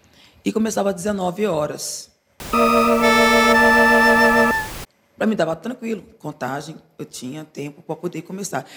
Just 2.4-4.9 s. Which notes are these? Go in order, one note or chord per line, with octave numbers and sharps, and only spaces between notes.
A#3 D5 E5 D#6
A4
A5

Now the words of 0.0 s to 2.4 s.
E começava às 19 horas.